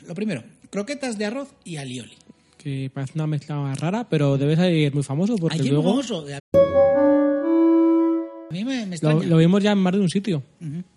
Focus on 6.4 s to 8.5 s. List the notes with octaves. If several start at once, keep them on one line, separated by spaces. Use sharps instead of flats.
C#5
C4
D4
E4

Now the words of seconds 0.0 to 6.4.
Lo primero, croquetas de arroz y alioli. Que parece una mezcla rara, pero debe ser muy famoso porque Allí luego famoso, a